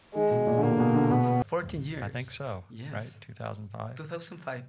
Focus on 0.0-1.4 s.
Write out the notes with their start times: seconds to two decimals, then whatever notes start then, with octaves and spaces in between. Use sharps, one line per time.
0.15 D#3 G#3
0.31 B2
0.47 A#2
0.58 D3
0.63 B2 A#3
0.71 D3
0.79 B2
0.95 D3
1.11 B2 B3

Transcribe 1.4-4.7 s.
14 years. I think so. Yes. Right? 2005. 2005.